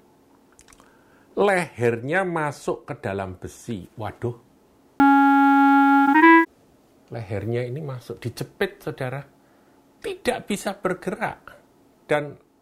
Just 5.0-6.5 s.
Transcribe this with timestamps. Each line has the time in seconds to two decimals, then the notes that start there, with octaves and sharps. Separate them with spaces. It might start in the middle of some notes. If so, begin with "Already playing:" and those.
Already playing: C#4
6.07 C#4
6.14 D#4
6.22 E4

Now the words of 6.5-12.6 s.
lehernya ini masuk, dicepit saudara. Tidak bisa bergerak dan